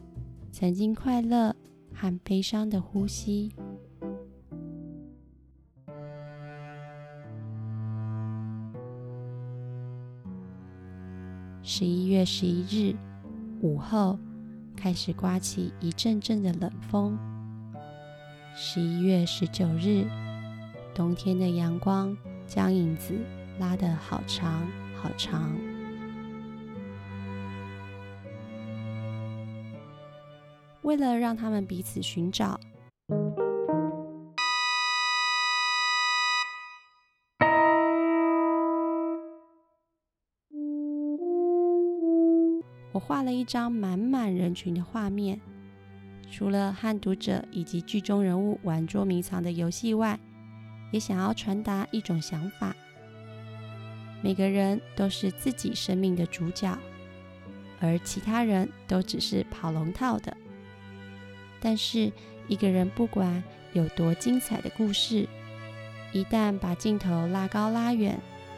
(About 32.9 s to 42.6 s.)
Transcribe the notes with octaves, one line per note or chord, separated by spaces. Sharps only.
D#3 G#3
G4 A#4
E3 D#4
B5 D#6
E4 D#5 A#5
D4
F4
E4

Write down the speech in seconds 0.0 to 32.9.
曾经快乐和悲伤的呼吸。十一月十一日午后，开始刮起一阵阵的冷风。十一月十九日，冬天的阳光将影子拉得好长好长。为了让他们彼此寻找，